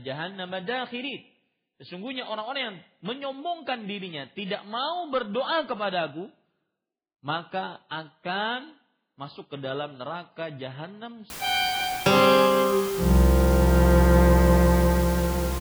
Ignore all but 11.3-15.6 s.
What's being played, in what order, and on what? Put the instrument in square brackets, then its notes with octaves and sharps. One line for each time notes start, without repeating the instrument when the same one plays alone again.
[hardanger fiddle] F#5 G5
[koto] G3 [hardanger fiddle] C4 G#4
[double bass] C2 F3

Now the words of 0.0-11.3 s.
jahannam dakhirin. Sesungguhnya orang-orang yang menyombongkan dirinya tidak mau berdoa kepada aku, maka akan masuk ke dalam neraka jahanam